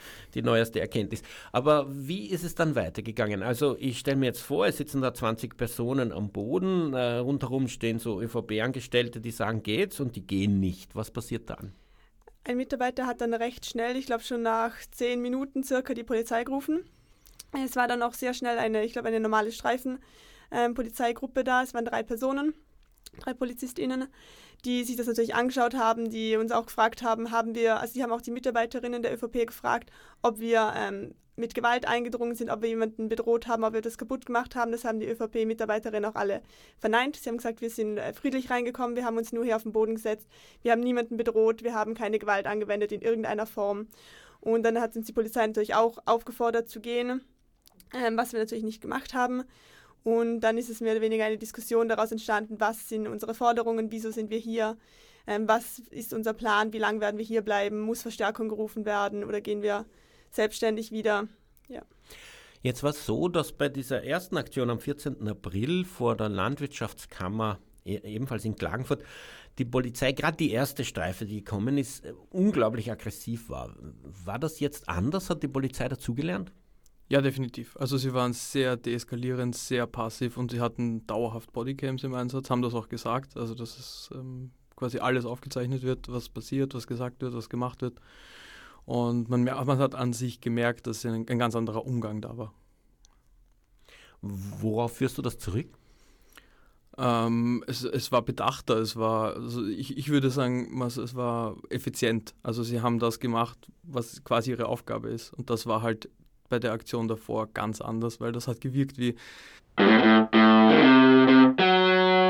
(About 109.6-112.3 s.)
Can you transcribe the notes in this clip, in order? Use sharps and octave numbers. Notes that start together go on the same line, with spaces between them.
G2
A2
B2
A2
A2
D#3
C3
C3
F#3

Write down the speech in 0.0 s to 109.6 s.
die neueste Erkenntnis. Aber wie ist es dann weitergegangen? Also ich stelle mir jetzt vor, es sitzen da 20 Personen am Boden, äh, rundherum stehen so ÖVP-Angestellte, die sagen geht's und die gehen nicht. Was passiert dann? Ein Mitarbeiter hat dann recht schnell, ich glaube schon nach zehn Minuten circa, die Polizei gerufen. Es war dann auch sehr schnell eine, ich glaube, eine normale Streifen-Polizeigruppe ähm, da. Es waren drei Personen, drei PolizistInnen, die sich das natürlich angeschaut haben, die uns auch gefragt haben, haben wir, also die haben auch die Mitarbeiterinnen der ÖVP gefragt, ob wir ähm, mit Gewalt eingedrungen sind, ob wir jemanden bedroht haben, ob wir das kaputt gemacht haben. Das haben die ÖVP-Mitarbeiterinnen auch alle verneint. Sie haben gesagt, wir sind äh, friedlich reingekommen, wir haben uns nur hier auf den Boden gesetzt, wir haben niemanden bedroht, wir haben keine Gewalt angewendet in irgendeiner Form. Und dann hat uns die Polizei natürlich auch aufgefordert zu gehen, ähm, was wir natürlich nicht gemacht haben. Und dann ist es mehr oder weniger eine Diskussion daraus entstanden, was sind unsere Forderungen, wieso sind wir hier, ähm, was ist unser Plan, wie lange werden wir hier bleiben, muss Verstärkung gerufen werden oder gehen wir selbstständig wieder. Ja. Jetzt war es so, dass bei dieser ersten Aktion am 14. April vor der Landwirtschaftskammer e-, ebenfalls in Klagenfurt, die Polizei, gerade die erste Streife, die gekommen ist, äh, unglaublich aggressiv war. War das jetzt anders? Hat die Polizei dazugelernt? Ja, definitiv. Also sie waren sehr deeskalierend, sehr passiv und sie hatten dauerhaft Bodycams im Einsatz, haben das auch gesagt. Also dass es ähm, quasi alles aufgezeichnet wird, was passiert, was gesagt wird, was gemacht wird. Und man, man hat an sich gemerkt, dass ein, ein ganz anderer Umgang da war. Worauf führst du das zurück? Ähm, es, es, war bedachter, es war, also ich, ich würde sagen, es war effizient. Also sie haben das gemacht, was quasi ihre Aufgabe ist. Und das war halt bei der Aktion davor ganz anders, weil das hat gewirkt wie,